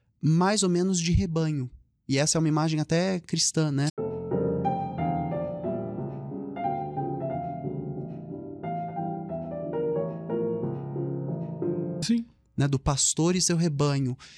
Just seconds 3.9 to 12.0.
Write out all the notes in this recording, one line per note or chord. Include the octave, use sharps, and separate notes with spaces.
F1 A4
F2 C#3 G3 A#4
F1 G5
E2 D3 F5
A#1 D5
A#2 G3 E5
C#2
C#3 G3
F5
D2 G5
C#3 F3 G5
E5
E1 F5
D2 C#3 G3
A1
G2 E3 G3
A1 F5
F5
G2 E3 G3 G5
E2 E5
E5
D5
D3 F3
A#4
A1 C#5
A2 F3 A#4
C#2
C#3 F3
A1
G2 D3 F3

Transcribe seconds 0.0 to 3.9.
mais ou menos de rebanho. E essa é uma imagem até cristã, né?